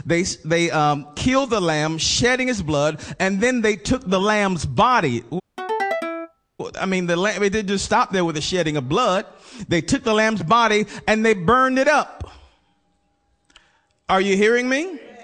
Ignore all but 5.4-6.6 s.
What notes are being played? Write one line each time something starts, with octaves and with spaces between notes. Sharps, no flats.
F#4
A4
G4
E5
E4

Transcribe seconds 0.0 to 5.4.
They, they, um, killed the lamb, shedding his blood, and then they took the lamb's body.